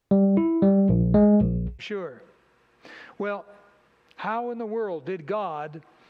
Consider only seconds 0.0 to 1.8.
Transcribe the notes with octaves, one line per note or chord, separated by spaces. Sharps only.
G3
E4
G3
A#1
G#3
A#1